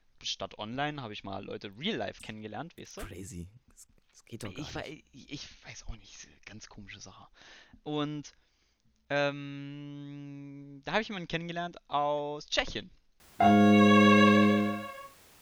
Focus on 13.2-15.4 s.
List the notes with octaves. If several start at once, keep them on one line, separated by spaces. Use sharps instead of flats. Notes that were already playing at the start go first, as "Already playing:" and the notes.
G#2 C#5 F5